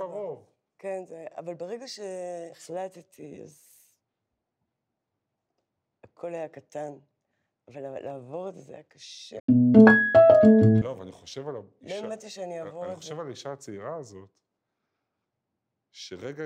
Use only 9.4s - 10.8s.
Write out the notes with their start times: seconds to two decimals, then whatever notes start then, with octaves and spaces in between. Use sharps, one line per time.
9.48 B2
9.74 A3
9.87 G#6
10.15 E5
10.30 D#5
10.43 A3
10.61 A2